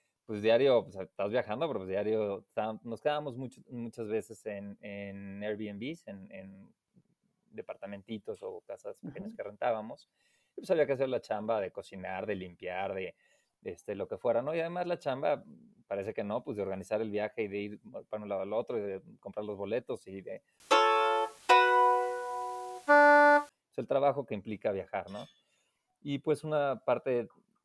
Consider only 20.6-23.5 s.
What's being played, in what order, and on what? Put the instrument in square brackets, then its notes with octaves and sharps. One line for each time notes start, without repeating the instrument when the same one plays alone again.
[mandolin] F4 A4 C#5
F#4 B4 F#5
[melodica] D4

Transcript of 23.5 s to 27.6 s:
pues, el trabajo que implica viajar, ¿no? Y pues una parte,